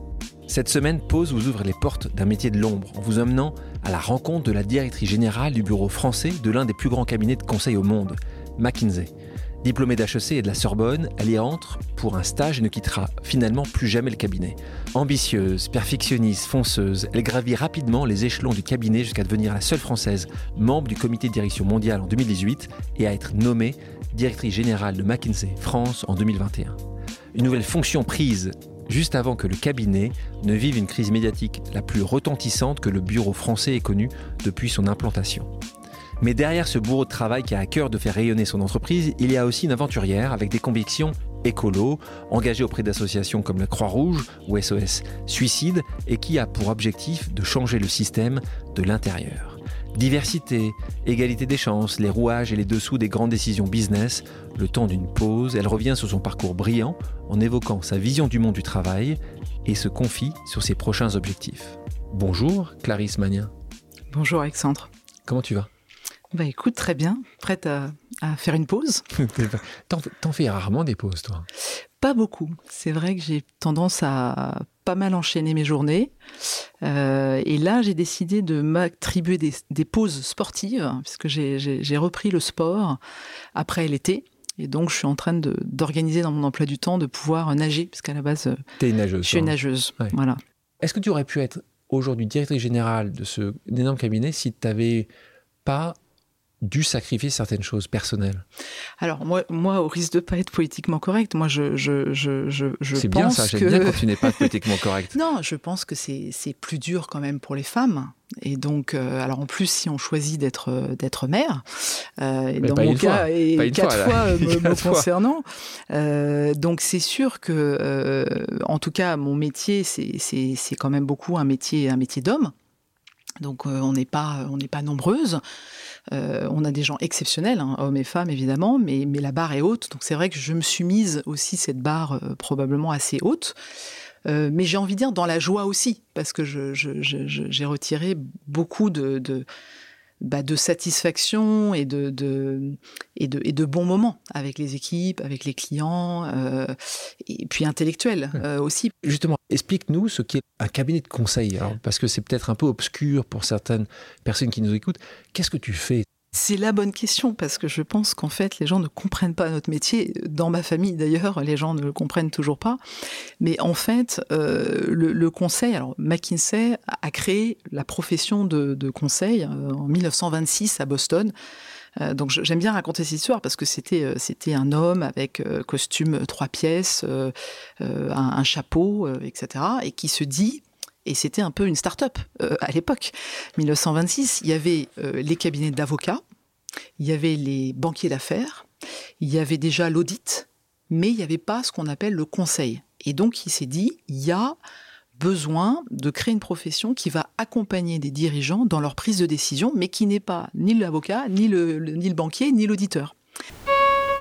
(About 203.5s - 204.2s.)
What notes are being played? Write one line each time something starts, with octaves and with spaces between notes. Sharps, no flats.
C#5